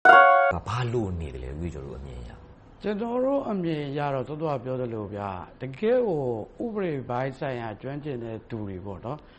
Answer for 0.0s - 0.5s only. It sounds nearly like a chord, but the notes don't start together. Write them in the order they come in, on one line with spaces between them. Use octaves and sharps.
F#5 F5 C#5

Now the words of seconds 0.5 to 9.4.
ဘာလို့နေတယ်လဲဦးကျော်တို့အမြင်ရကျွန်တော်တို့အမြင်ရတော့သောတော်ပြောသလိုဗျာတကယ်ဟိုဥပဒေပိုင်းဆိုင်ရာကျွမ်းကျင်တဲ့သူတွေပေါ့နော်